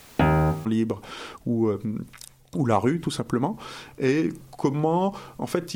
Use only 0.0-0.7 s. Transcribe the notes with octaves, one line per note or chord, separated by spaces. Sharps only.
D#2